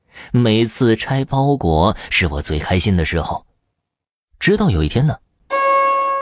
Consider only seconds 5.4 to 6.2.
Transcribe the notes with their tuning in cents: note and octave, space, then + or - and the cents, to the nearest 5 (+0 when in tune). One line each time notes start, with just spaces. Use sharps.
C#5 -20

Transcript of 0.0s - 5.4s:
每次拆包裹是我最开心的时候。直到有一天呢，